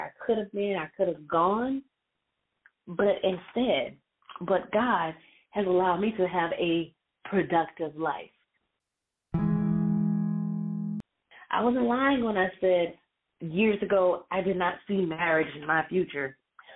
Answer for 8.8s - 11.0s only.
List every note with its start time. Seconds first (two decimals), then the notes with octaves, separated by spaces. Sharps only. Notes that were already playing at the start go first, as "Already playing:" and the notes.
9.34 E3 G#3